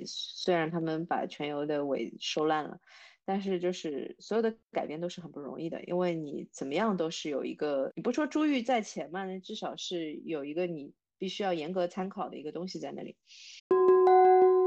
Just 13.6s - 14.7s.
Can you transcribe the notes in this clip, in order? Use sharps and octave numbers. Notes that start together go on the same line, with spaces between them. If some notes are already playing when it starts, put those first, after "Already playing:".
F#4
F#4
F#5
F#4
F#4